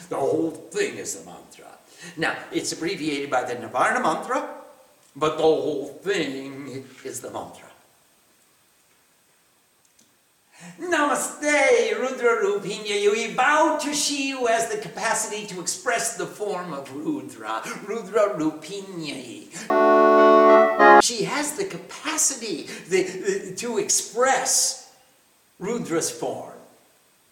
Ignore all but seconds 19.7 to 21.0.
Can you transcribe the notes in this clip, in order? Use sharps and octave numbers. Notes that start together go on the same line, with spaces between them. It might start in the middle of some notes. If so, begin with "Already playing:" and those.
Already playing: A3 D4 F#4
F#5
E5
G#3 C#4 F4 G#4 D#5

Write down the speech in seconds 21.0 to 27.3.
She has the capacity the, the, to express Rudra's form.